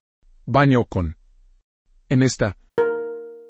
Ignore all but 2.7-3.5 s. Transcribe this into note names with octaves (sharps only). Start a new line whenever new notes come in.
A#4